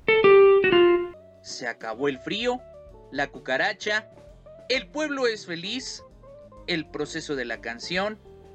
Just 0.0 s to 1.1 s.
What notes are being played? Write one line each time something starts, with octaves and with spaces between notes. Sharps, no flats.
A4
G4
F#4
F4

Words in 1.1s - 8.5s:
Se acabó el frío, La cucaracha, El pueblo es feliz, El proceso de la canción,